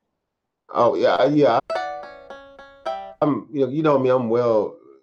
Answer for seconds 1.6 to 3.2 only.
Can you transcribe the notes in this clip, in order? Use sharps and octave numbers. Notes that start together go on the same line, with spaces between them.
E5
E3 D5 F#5
C#4
C#4
C#4
G3 E5 G5